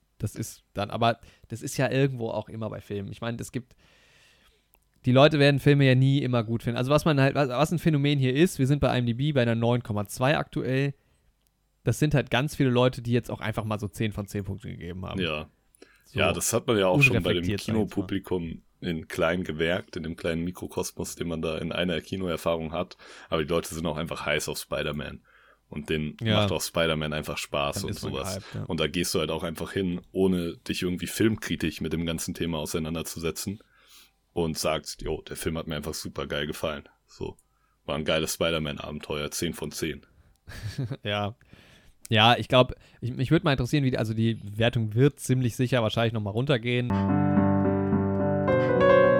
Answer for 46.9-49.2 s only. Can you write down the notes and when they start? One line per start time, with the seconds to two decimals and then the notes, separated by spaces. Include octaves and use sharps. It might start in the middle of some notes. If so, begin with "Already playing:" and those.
Already playing: G2
47.09 D3
47.37 G2
47.64 G3
47.92 G2
48.20 D3
48.48 B2 C5
48.68 B4
48.76 F#3 C#5
48.89 C5
49.04 B2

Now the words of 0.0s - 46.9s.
das ist dann, aber das ist ja irgendwo auch immer bei Filmen. Ich meine, es gibt, die Leute werden Filme ja nie immer gut finden. Also was man halt, was, was ein Phänomen hier ist, wir sind bei IMDb bei einer 9,2 aktuell. Das sind halt ganz viele Leute, die jetzt auch einfach mal so 10 von 10 Punkten gegeben haben. Ja. So. Ja, das hat man ja auch schon bei dem. Kinopublikum in klein gewerkt, in dem kleinen Mikrokosmos, den man da in einer Kinoerfahrung hat. Aber die Leute sind auch einfach heiß auf Spider-Man. Und denen Ja. macht auch Spider-Man einfach Spaß Dann und sowas. gehypt, ja. Und da gehst du halt auch einfach hin, ohne dich irgendwie filmkritisch mit dem ganzen Thema auseinanderzusetzen. Und sagst, jo, der Film hat mir einfach super geil gefallen. So. War ein geiles Spider-Man-Abenteuer, 10 von 10. Ja. Ja, ich glaube, ich, mich würde mal interessieren, wie, die- also die Wertung wird ziemlich sicher wahrscheinlich nochmal runtergehen.